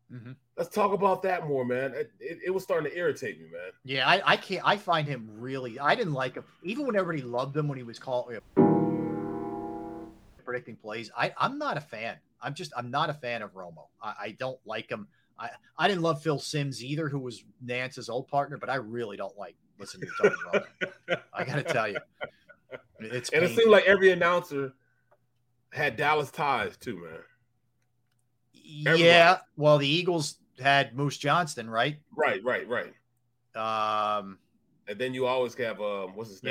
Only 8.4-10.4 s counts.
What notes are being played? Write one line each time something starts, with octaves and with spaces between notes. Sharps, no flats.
A#2 D#3 E3 G3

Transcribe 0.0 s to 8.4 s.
Mm-hmm. Let's talk about that more, man. It, it, it, was starting to irritate me, man. Yeah, I, I can't. I find him really. I didn't like him, even when everybody loved him when he was calling, you uh,